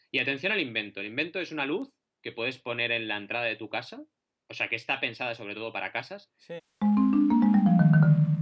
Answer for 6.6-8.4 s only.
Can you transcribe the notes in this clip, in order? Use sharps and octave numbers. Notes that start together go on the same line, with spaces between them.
G#3
C4
D4
A#3
G#3
G3
F3
D#3
D#3
D3